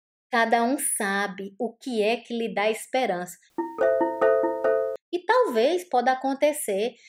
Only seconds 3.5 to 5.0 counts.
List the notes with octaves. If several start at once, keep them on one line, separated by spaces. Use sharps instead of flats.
E4
A4 C5 E5
E4
A4 C5 E5
E4
A4 C5 E5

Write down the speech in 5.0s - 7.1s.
E talvez pode acontecer